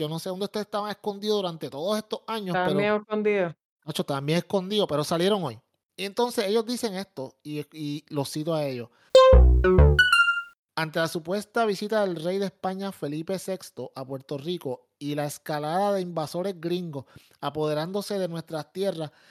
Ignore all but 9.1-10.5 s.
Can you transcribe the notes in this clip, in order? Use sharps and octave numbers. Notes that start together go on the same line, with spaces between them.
C5
B1
F#3
D2
F#6
F6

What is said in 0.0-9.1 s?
Yo no sé dónde ustedes estaban escondidos durante todos estos años, pero bien escondidos. Nacho, también escondido, pero salieron hoy. Y entonces ellos dicen esto, y, y los cito a ellos.